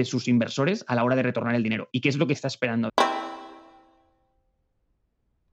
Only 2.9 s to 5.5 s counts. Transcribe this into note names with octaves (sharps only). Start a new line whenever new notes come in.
C4 E4